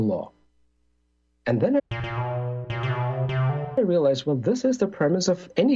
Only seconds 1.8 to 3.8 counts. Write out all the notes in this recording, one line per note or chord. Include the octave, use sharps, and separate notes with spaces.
A#2
A#2
B2
A#2
C3
B2
C3
C3
D3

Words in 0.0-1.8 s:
law. And then I